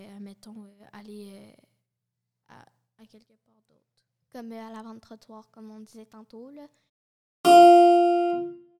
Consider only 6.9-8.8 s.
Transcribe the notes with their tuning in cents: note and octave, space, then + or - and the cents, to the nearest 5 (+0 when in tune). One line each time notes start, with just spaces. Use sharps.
F4 -10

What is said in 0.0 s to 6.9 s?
mettons, aller à, quelque part d'autre. Comme à l'avant de trottoir, comme on disait tantôt, là.